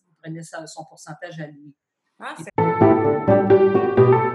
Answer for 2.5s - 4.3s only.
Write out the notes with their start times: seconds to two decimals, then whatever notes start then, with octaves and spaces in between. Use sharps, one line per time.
2.58 E3 A4
2.81 B3 E4 G4
3.04 D3
3.28 G3 D4 G4
3.50 G3 G4
3.74 B3 F#4
3.97 B2 G4
4.12 A4